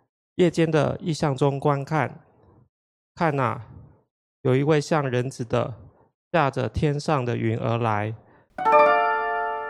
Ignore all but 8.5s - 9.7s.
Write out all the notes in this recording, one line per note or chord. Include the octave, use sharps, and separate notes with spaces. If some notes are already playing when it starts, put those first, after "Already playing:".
F#5
A4
D5
D6
F5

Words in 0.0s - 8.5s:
夜间的意象中观看，看哪，有一位像人子的驾着天上的云而来，